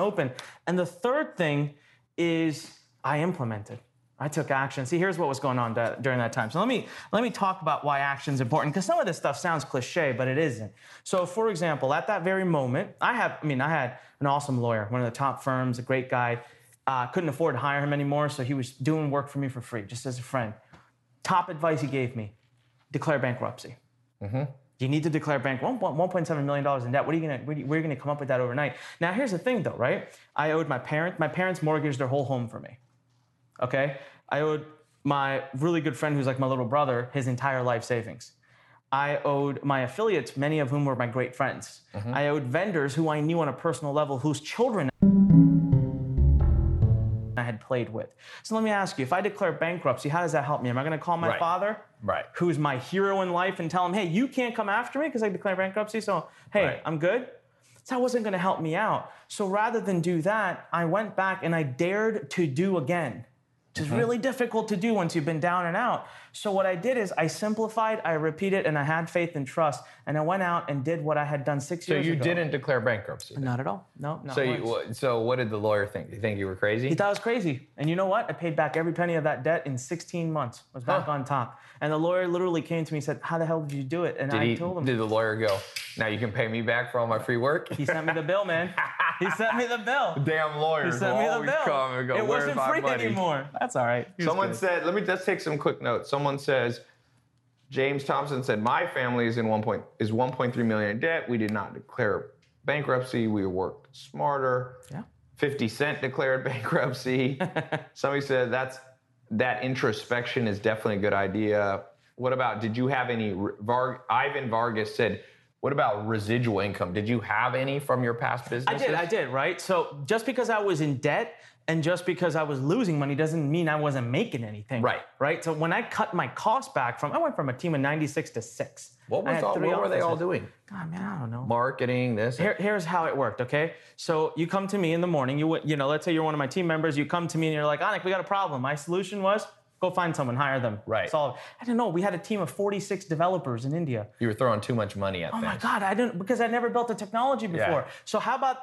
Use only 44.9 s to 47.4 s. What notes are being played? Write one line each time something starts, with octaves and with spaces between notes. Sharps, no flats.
G3
E3 C#4
C3
C#2
E1
A2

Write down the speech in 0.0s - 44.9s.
open. And the third thing is I implemented. I took action. See, here's what was going on during that time. So let me let me talk about why action is important because some of this stuff sounds cliche, but it isn't. So, for example, at that very moment, I have, I mean, I had an awesome lawyer, one of the top firms, a great guy. Uh, couldn't afford to hire him anymore, so he was doing work for me for free, just as a friend. Top advice he gave me: declare bankruptcy. You need to declare bank one- one- $1.7 million in debt. What are you are where are you gonna come up with that overnight? Now, here's the thing though, right? I owed my parents, my parents mortgaged their whole home for me. Okay? I owed my really good friend who's like my little brother his entire life savings. I owed my affiliates, many of whom were my great friends. Mm-hmm. I owed vendors who I knew on a personal level, whose children